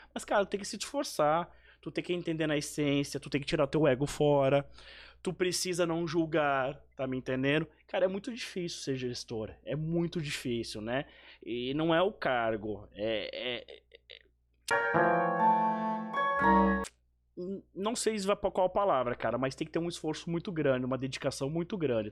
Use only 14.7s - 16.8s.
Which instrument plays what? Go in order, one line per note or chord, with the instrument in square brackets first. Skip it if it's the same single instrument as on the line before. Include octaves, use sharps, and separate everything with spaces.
[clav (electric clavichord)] A#4 [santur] C#5 G5
[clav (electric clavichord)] E3 F3 [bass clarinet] A3
[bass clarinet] A3 [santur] A5
[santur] C#5 C#6
[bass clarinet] C2 [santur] C#4 A#5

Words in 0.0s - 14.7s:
Mas, cara, tu tem que se esforçar. Tu tem que entender na essência, tu tem que tirar teu ego fora. Tu precisa não julgar, tá me entendendo? Cara, é muito difícil ser gestor. É muito difícil, né? E não é o cargo. É. é- é-